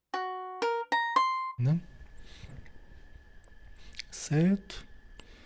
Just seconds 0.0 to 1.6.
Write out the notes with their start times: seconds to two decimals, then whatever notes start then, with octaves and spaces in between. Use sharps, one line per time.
0.14 F#4
0.62 A#4
0.92 A#5
1.16 C6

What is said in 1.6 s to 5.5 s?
né? Certo?